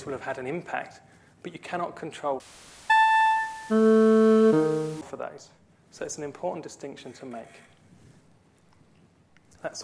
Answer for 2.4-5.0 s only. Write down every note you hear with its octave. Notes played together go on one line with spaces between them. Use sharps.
A5
A3
D#3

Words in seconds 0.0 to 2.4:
will have had an impact, but you cannot control